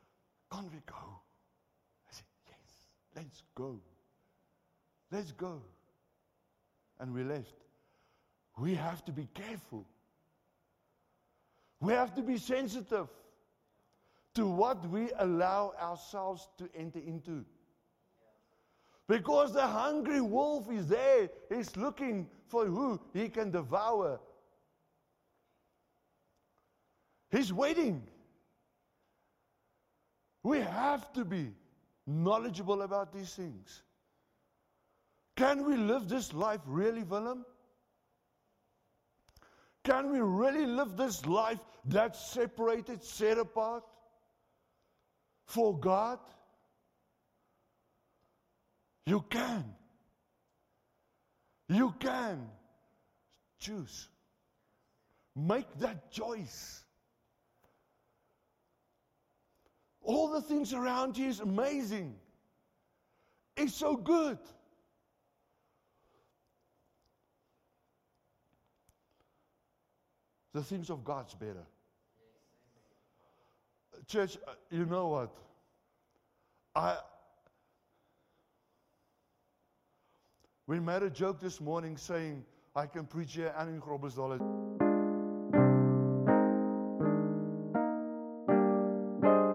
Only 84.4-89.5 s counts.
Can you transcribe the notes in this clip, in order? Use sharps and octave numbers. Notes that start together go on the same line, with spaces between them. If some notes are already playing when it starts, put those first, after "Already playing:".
Already playing: G#3 C4 G4 A#4
G#3 D4 F4
C3 G3 D4
G#3 C4 D#4 A#4
D#3 G#3 D4
A#3 D#4 A#4 F5
G3 A#3 D4 G4 D5
G3 D4 G#4 C5 D#5